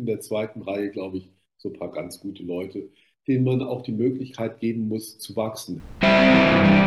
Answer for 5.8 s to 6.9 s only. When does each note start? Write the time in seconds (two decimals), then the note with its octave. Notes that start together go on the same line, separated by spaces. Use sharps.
6.03 G3 C5 E5
6.18 C4
6.33 E3
6.49 G2
6.65 G3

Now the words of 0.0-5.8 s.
der zweiten Reihe, glaube ich, so ein paar ganz gute Leute, denen man auch die Möglichkeit geben muss, zu wachsen.